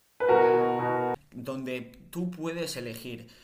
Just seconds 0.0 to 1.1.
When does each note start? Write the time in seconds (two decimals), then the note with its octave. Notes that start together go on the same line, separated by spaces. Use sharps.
0.20 B4
0.29 B2 F#4 A#4
0.54 B2
0.79 B2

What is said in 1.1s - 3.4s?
donde tú puedes elegir,